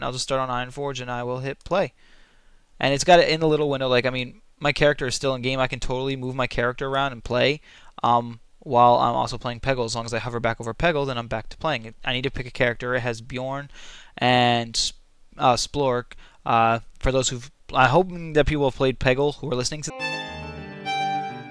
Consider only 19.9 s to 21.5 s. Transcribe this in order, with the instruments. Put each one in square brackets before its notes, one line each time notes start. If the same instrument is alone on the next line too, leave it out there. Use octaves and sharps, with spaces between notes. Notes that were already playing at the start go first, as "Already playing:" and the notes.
Already playing: [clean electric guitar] C4
[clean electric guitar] D#3 [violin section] A5
[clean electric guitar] G#3
D#2
D3
G3
D3
[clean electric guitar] D3 [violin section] G5
[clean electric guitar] G3
D3
B2